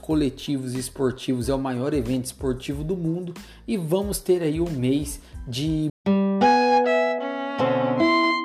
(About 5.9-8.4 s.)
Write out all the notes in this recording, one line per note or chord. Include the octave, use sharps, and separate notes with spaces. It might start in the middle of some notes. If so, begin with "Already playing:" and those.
G3
B3 G#5
E5
C#4
B2 D3 C4
E4 C6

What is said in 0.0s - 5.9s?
coletivos e esportivos, é o maior evento esportivo do mundo. E vamos ter aí um mês de